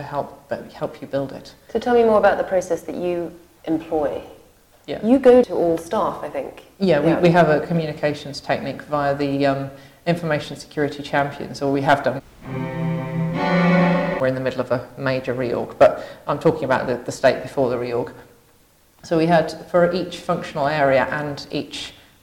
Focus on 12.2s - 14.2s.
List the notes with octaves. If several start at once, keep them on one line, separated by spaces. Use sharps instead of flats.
C3 E3
F3 G3 B3 C#4 D4 F#4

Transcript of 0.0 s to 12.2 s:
help help you build it. So tell me more about the process that you employ. Yeah. You go to all staff, I think. Yeah, yeah. We, we have a communications technique via the um, information security champions, or we have done.